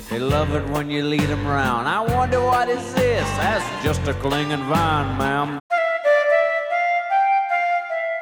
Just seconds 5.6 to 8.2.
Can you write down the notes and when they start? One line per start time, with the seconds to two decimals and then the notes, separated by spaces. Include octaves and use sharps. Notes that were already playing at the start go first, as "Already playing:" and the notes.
5.71 F5
5.78 E5
6.04 D5
6.30 E5
6.70 F5
7.10 G5
7.50 F5
7.90 E5